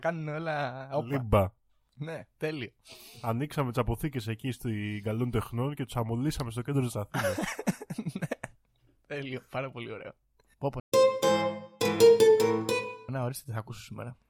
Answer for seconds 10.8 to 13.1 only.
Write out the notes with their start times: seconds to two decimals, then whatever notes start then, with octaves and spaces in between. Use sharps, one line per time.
10.93 C5
11.22 G#2 E3 C5
11.81 G#2 B4
11.85 E3
12.00 A#4
12.20 A4
12.40 A2 E3 A#4
12.69 B4